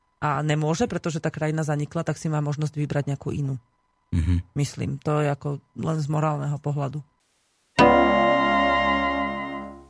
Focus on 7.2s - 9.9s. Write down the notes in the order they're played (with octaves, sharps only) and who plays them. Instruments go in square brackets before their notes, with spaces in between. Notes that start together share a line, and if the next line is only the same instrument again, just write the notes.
[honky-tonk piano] C#2 D5 [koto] B3 [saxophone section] C#4 F5 [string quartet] A#5 C6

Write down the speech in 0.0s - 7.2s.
a nemôže, pretože tá krajina zanikla, tak si má možnosť vybrať nejakú inú. Mm-hmm. Myslím, to je ako len z morálneho pohľadu.